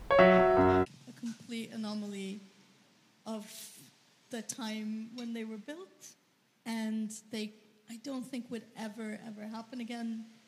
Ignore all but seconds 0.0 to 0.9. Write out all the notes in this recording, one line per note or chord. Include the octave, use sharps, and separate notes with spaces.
C#5
F#3 E5
F#3
F#2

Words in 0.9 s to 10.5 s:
a complete anomaly of the time when they were built, and they I don't think would ever ever happen again.